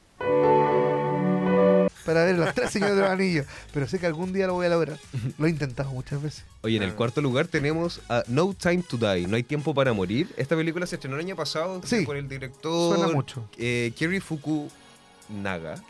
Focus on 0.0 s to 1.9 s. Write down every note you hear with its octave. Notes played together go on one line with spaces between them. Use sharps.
D3 A3 D4 F#4 B4
A4
B4
F#3 D4 F#4
B4
D5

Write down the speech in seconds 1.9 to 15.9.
para ver las tres Señores de los Anillos. Pero sé que algún día lo voy a lograr. Lo he intentado muchas veces. Oye, en el cuarto lugar tenemos a No Time to Die, No hay tiempo para morir. Esta película se estrenó el año pasado Sí. por el director Suena mucho. eh, Kerry Fukunaga.